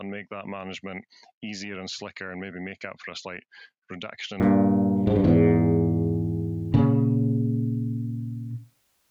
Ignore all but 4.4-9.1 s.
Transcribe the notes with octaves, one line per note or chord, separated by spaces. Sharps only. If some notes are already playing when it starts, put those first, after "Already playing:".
Already playing: G2 A#2
G#2
G2
E2 G#2
A#2 C#3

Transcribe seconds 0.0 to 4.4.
and make that management easier and slicker and maybe make up for a slight reduction